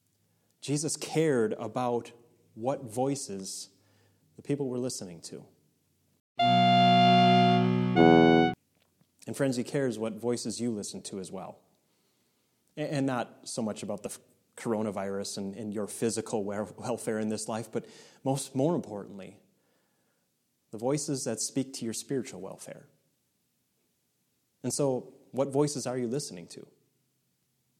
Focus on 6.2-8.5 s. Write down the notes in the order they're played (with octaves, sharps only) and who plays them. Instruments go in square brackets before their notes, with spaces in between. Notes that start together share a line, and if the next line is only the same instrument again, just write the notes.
[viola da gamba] B2 F#3 [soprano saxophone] F5
[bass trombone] E2 [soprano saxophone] F#5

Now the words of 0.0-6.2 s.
Jesus cared about what voices the people were listening to.